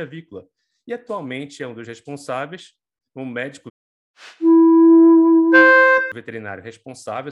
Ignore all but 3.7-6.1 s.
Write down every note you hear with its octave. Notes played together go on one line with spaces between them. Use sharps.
E4
C5